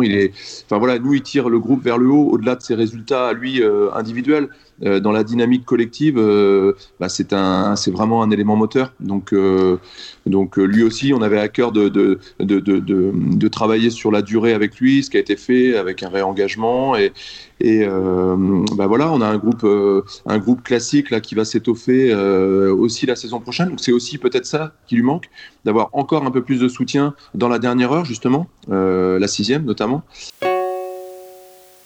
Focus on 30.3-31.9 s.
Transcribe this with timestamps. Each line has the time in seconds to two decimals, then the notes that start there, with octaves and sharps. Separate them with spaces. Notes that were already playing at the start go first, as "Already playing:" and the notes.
30.42 F#4 C#5